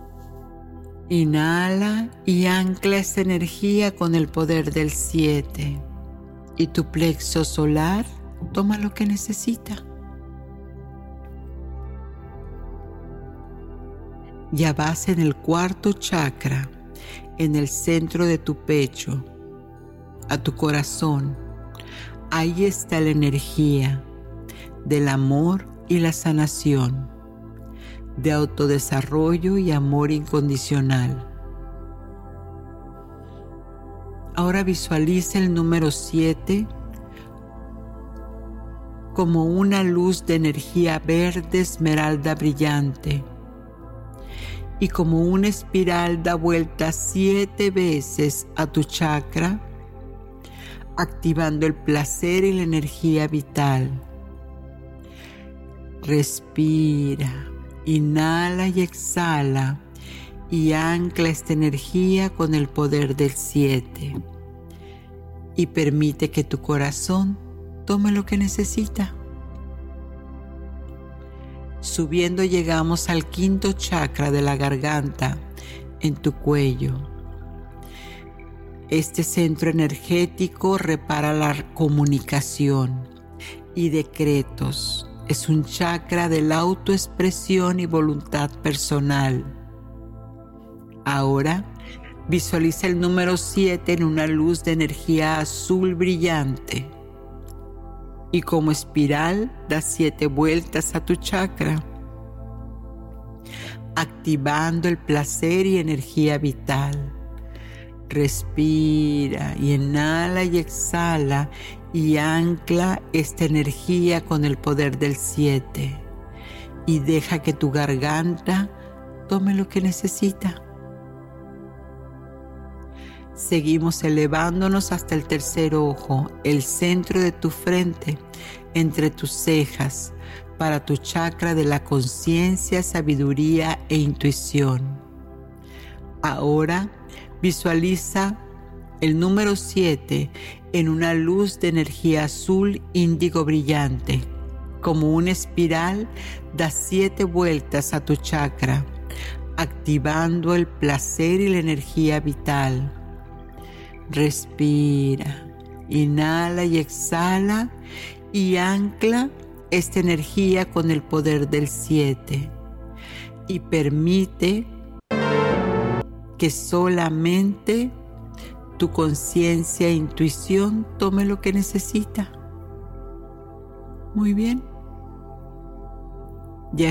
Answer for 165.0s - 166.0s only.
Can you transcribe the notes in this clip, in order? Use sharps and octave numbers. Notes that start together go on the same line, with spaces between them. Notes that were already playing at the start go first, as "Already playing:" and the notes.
G2 D3 A3 C5
A#4
A4
C2 A#2 F#3